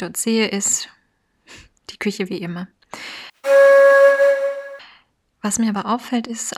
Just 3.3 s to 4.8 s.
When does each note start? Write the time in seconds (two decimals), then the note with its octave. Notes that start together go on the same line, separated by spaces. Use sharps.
3.45 C#5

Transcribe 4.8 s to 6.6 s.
Was mir aber auffällt, ist,